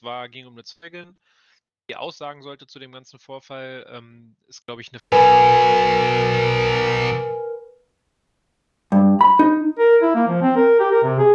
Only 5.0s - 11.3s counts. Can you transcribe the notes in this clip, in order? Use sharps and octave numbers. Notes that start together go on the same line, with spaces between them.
B2 F#3 A#4 B4 G#5
G2
B5
D#4
A#4
E4
A#3
F3
C4
A#4
G4
A#4
C3
G#4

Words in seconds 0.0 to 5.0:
war, ging um eine Zeugin, aussagen sollte zu dem ganzen Vorfall. Ähm, ist, glaube ich, eine